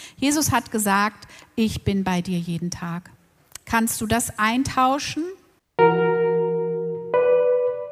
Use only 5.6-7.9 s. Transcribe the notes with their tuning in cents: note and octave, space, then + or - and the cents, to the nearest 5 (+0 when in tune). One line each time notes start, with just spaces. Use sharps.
E3 +45 F#4 +0 A#4 +0
B4 +5 D5 +0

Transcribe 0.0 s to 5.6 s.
Jesus hat gesagt, ich bin bei dir jeden Tag. Kannst du das eintauschen